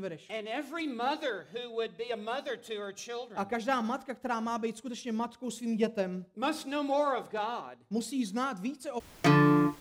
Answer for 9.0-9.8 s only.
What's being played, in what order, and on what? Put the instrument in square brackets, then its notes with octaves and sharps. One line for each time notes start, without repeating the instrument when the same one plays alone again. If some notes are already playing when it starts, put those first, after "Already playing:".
[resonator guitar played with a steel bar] D3 F3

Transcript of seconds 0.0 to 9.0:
vedeš. And every mother who would be a mother to her A children každá matka, která má být skutečně matkou svým dětem, must know more of God musí znát více o